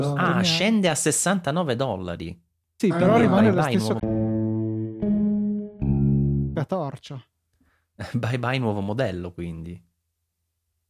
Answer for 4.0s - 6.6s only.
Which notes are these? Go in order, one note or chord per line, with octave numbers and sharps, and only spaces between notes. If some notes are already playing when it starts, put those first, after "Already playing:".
A2
G#3
C#2